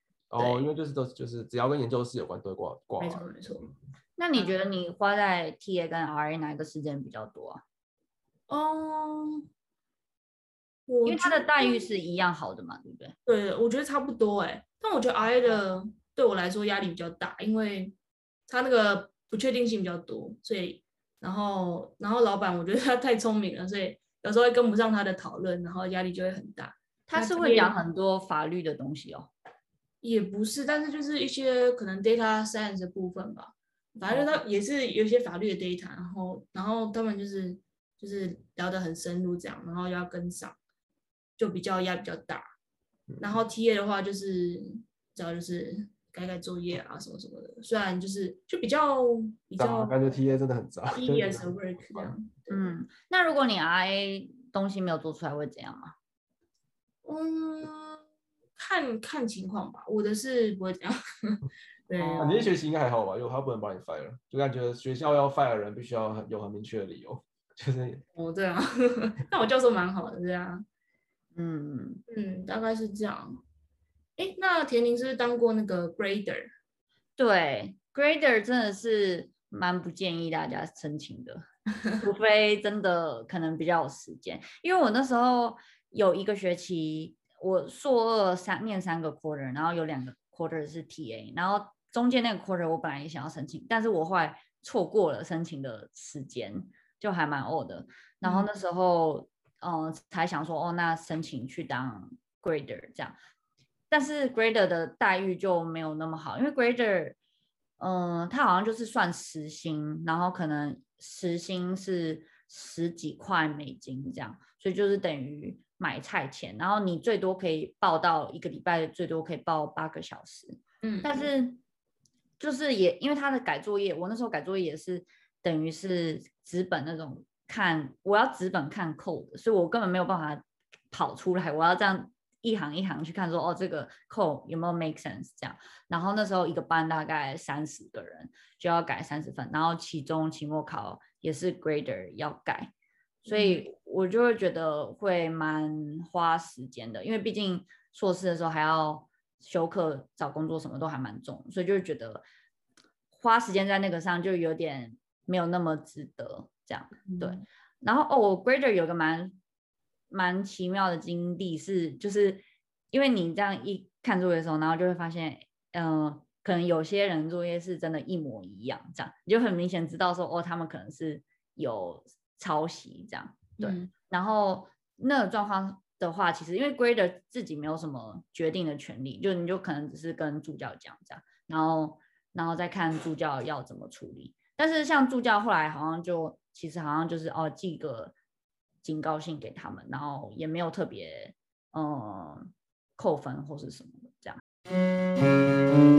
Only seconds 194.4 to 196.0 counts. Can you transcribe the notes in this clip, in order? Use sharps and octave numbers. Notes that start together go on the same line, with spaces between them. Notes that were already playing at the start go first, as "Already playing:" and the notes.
F#3
C#3
D3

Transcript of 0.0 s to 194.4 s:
哦，因为就是都就是只要跟研究室有关都会挂挂。没错没错。那你觉得你花在 TA 跟 RA 哪一个时间比较多啊？哦，因为他的待遇是一样好的嘛，对不对？对，我觉得差不多哎。但我觉得 RA 的 对我来说压力比较大，因为他那个不确定性比较多，所以然后然后老板我觉得他太聪明了，所以。有时候会跟不上他的讨论，然后压力就会很大。他是会讲很多法律的东西哦，也不是，但是就是一些可能 data science 的部分吧。反正他也是有一些法律的 data，然后然后他们就是 就是聊得很深入这样，然后要跟上，就比较压比较大。然后 TA 的话就是 主要就是改改作业啊什么什么的，虽然就是就比较 比较感觉 TA 真的很杂，tedious work 这样。嗯，那如果你 RA 东西没有做出来会怎样吗？嗯，看看情况吧。我的是不会这样。对、啊，你的学习应该还好吧？因为他不能把你 fire，就感觉学校要 fire 人必须要有很明确的理由。就是哦，对啊，那我教授蛮好的，这样。嗯嗯，大概是这样。哎、欸，那田宁是不是当过那个 grader？对，grader 真的是蛮不建议大家申请的。除非真的可能比较有时间，因为我那时候 有一个学期，我硕二三念三个 quarter，然后有两个 quarter 是 TA，然后中间那个 quarter 我本来也想要申请，但是我后来错过了申请的时间，就还蛮 old 的。然后那时候，嗯、呃，才想说，哦，那申请去当 grader 这样，但是 grader 的待遇就没有那么好，因为 grader，嗯、呃，他好像就是算时薪，然后可能。时薪是十几块美金这样，所以就是等于买菜钱。然后你最多可以报到一个礼拜，最多可以报八个小时。嗯，但是就是也因为他的改作业，我那时候改作业也是 等于是纸本那种看，我要纸本看 code，所以我根本没有办法 跑出来，我要这样。一行一行去看说，说哦，这个 code 有没有 make sense 这样。然后那时候一个班大概三十个人，就要改三十份，然后期中、期末考也是 grader 要改，所以我就会觉得会蛮花时间的，因为毕竟硕士的时候还要修课、找工作，什么都还蛮重，所以就会觉得花时间在那个上就有点没有那么值得这样。对，然后哦我，grader 有个蛮。蛮奇妙的经历是，就是因为你这样一看作业的时候，然后就会发现，嗯、呃，可能有些人作业是真的一模一样，这样你就很明显知道说，哦，他们可能是有抄袭这样，对。嗯、然后那个状况的话，其实因为 grader 自己没有什么决定的权利，就你就可能只是跟助教讲这样，然后 然后再看助教要怎么处理。但是像助教后来好像就其实好像就是哦，寄个。警告信给他们，然后也没有特别嗯扣分或是什么的这样。